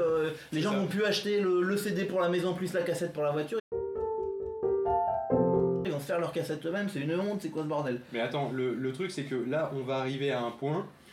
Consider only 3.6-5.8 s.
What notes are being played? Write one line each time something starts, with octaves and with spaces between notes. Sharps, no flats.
G4 A#4
A4
G4
A4
G4 A#4
F5 A5
E5 G5
C3 F3 C4 A4 C5
G4 A#4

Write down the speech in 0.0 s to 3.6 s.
euh, les C'est gens ça. vont plus acheter le, le CD pour la maison plus la cassette pour la voiture.